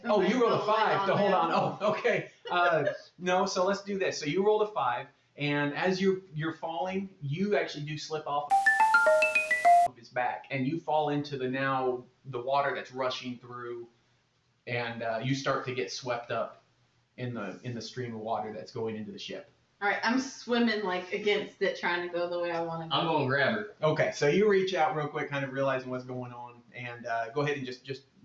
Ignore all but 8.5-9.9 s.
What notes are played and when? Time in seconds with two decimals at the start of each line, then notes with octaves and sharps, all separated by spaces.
8.51 G5
8.66 A6
8.80 A5
8.94 F6
9.06 D#5
9.22 E7
9.35 D#7
9.51 B6
9.65 F5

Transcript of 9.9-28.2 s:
of his back, and you fall into the now the water that's rushing through, and uh, you start to get swept up in the in the stream of water that's going into the ship. All right, I'm swimming like against it, trying to go the way I want to go. I'm gonna grab her. Okay, so you reach out real quick, kind of realizing what's going on, and uh, go ahead and just just